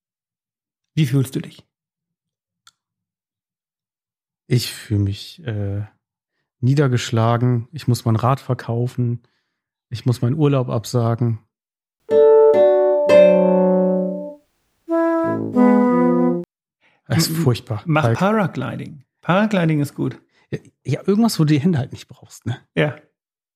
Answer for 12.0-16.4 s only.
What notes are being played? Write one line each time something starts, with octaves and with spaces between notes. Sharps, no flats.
D4 A4
D4 F#4
F#3 D4 C5
E4
A1
G#3 B3
F3